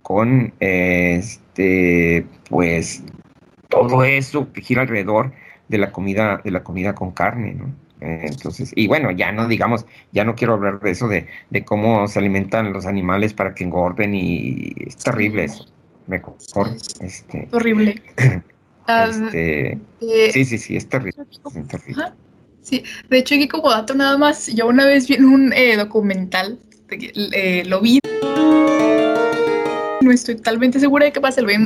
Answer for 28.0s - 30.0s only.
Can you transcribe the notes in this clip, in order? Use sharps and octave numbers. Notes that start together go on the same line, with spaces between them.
A4
C#4
D#4
C#5
D5
A3
F5
A#4
A#4
G#4
D#5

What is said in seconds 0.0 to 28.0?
con este, pues todo eso que gira alrededor de la comida, de la comida con carne, ¿no? Eh, entonces, y bueno, ya no digamos, ya no quiero hablar de eso, de, de cómo se alimentan los animales para que engorden y es terrible eso. Mejor, este. Horrible. este, eh, sí, sí, sí, es terrible. Sí, de hecho aquí como dato nada más, yo una vez vi en un eh, documental, lo vi,